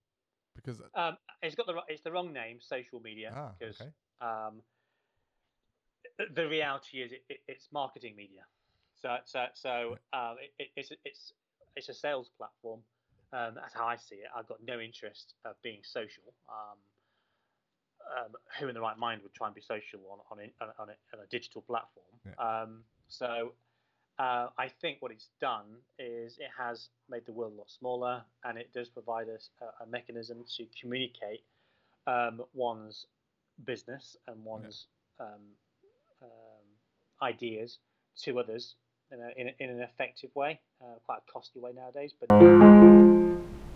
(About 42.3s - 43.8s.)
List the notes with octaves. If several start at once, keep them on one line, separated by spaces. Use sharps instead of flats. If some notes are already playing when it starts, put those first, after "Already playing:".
Already playing: G#2
F3
G#3
F3